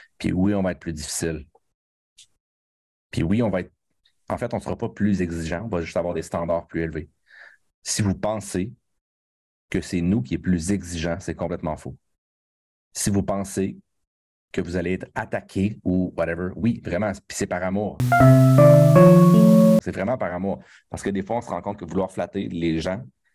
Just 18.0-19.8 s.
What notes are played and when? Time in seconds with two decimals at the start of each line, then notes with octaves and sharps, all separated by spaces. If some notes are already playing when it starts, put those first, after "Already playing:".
Already playing: B2
18.12 F5
18.20 C3 E5
18.58 D#3 D5
18.96 F3 C#5
19.34 A3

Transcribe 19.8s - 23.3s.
C'est vraiment par amour. Parce que des fois, on se rend compte que vouloir flatter les gens